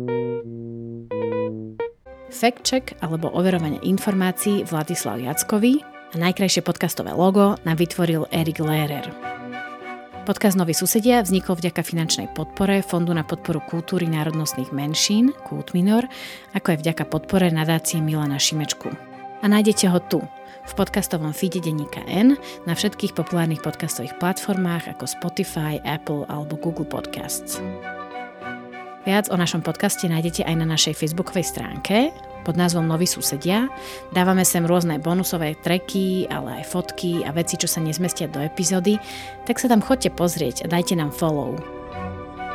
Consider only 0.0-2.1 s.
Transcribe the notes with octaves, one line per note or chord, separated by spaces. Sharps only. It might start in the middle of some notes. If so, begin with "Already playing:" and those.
Already playing: B2
A#4
A#2
A2 B4
A#4
B4
A#4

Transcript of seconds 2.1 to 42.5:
fact check alebo overovanie informácií Vladislav Jackovi a najkrajšie podcastové logo nám vytvoril Erik Lehrer. Podcast Noví susedia vznikol vďaka finančnej podpore Fondu na podporu kultúry národnostných menšín, Kult Minor, ako aj vďaka podpore nadácie Milana Šimečku. A nájdete ho tu, v podcastovom feede denníka N, na všetkých populárnych podcastových platformách ako Spotify, Apple alebo Google Podcasts. Viac o našom podcaste nájdete aj na našej facebookovej stránke pod názvom Noví susedia. Dávame sem rôzne bonusové treky, ale aj fotky a veci, čo sa nezmestia do epizódy, tak sa tam chodte pozrieť a dajte nám follow.